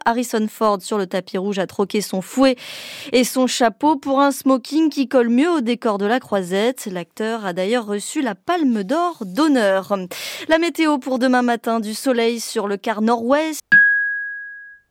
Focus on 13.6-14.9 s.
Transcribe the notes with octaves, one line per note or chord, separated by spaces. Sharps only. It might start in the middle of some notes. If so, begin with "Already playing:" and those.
G#6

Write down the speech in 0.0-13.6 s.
Harrison Ford sur le tapis rouge a troqué son fouet et son chapeau pour un smoking qui colle mieux au décor de la croisette. L'acteur a d'ailleurs reçu la palme d'or d'honneur. La météo pour demain matin, du soleil sur le quart nord-ouest,